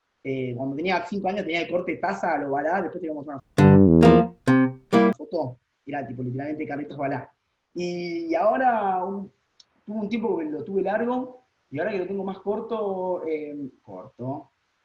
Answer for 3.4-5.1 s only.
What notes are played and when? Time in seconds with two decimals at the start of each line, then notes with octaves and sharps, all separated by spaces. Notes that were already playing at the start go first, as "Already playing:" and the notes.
3.58 G2 D3
3.88 E2
4.03 F3 A#3
4.48 C3
4.93 G3 A#3 E4